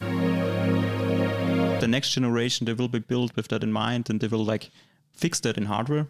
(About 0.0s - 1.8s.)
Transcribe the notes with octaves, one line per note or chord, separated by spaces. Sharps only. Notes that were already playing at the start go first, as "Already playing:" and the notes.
Already playing: G#2 F3 C4 A#4 C#5
D#5
D#5
D#5
F5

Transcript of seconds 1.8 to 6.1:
the next generation, they will be built with that in mind, and they will like fix that in hardware.